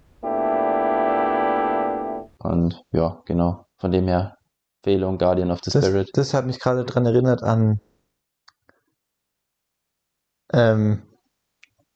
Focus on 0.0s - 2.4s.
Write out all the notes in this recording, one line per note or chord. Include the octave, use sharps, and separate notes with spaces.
A#2 A3 B3 D4 E4 G4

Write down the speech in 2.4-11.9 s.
Und ja, genau. Von dem her, Empfehlung Guardian of the Das, Spirit. das hat mich gerade dran erinnert an ähm,